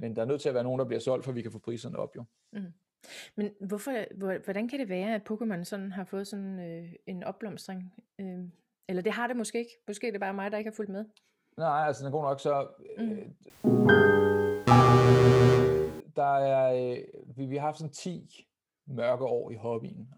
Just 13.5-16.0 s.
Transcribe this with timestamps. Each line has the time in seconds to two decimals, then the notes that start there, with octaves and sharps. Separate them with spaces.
13.64 B2 G#3
13.85 G2 G#4 G6
14.67 D#2 B2 G#5 D6 E6